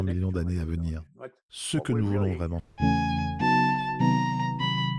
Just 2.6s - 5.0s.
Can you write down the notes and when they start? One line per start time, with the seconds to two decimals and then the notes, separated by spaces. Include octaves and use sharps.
2.80 E2 C#3 E3 A3 C#4 G#5
3.40 C#3 F#3 B3 D#4 F#4 A5
4.00 C3 D#3 F#3 B3 D#4 A#5
4.60 C3 D#3 F#3 B5